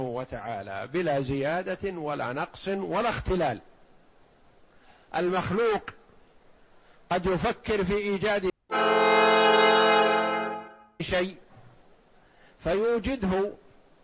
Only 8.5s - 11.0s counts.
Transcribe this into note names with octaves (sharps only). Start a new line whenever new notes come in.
A2 F3 A3 C4 G#4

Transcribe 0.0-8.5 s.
وتعالى بلا زيادة ولا نقص ولا اختلال. المخلوق قد يفكر في إيجاد